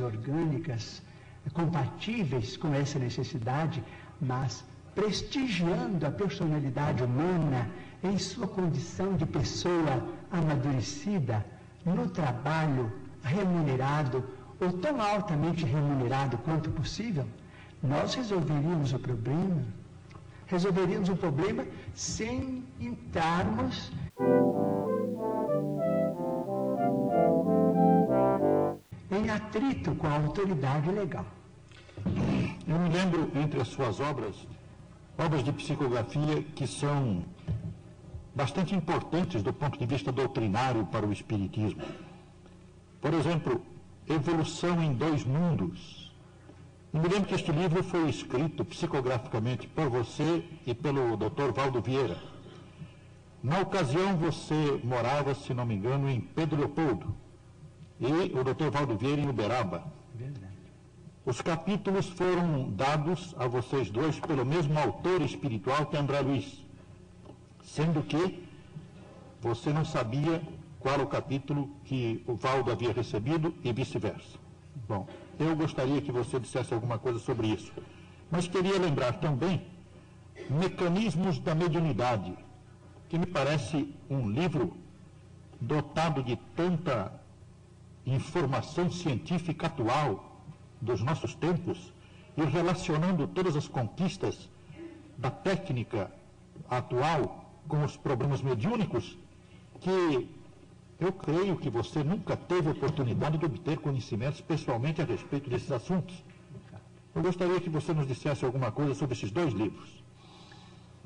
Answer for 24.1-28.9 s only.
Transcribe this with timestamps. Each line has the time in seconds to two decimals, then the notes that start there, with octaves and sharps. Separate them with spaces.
24.19 F2 C3 G3 B3 G4 B4
24.51 A1 G2 D3
24.83 A2 G3 B3 A4 C5
25.15 C2 B2 A3
25.47 D2 D3 G3 B4 D5
25.79 G2 E3 G3 B3 C5 E5
26.11 E2 C3 F3 C4
26.44 C2 C3 G3 C4
26.76 D2 C3 G3 B3 D5 F5
27.08 G1 F2 E3 A3 C4 D5 F5
27.40 G2 F3 A3 C4
27.72 G2 F3 A3 C4 E5 G5
28.04 C2 C3 G3
28.37 G1 G2 D3